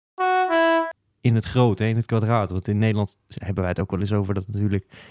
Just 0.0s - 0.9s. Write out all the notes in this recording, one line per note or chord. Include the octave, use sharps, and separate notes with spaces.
F#4
E4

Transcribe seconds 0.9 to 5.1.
in het groot, hè, in het kwadraat. Want in Nederland hebben wij het ook wel eens over dat natuurlijk